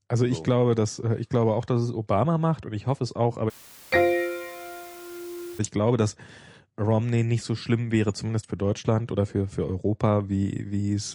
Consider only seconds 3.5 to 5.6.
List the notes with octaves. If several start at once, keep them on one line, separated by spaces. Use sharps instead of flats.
F4 C5 A#6 D7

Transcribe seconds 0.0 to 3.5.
Also ich So. glaube, dass ich glaube auch, dass es Obama macht und ich hoffe es auch, aber